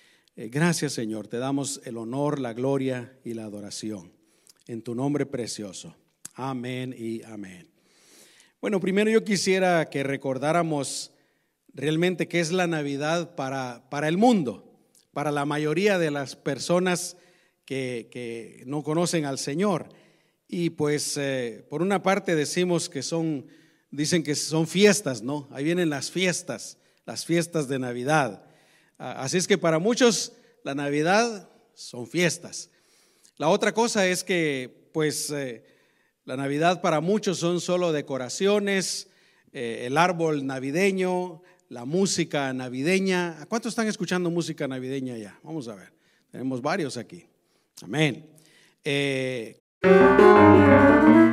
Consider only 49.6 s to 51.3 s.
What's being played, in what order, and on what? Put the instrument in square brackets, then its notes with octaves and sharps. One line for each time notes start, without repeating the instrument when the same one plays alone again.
[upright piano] F#3 [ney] G4
[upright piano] C2
[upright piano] G#3 [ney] F#4
[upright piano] G2 [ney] D#4
[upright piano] G#3 [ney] D4
[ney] C#4
[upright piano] C2
[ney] C#4
[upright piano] A3 [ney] D4
[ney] D#4
[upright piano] A#2
[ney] E4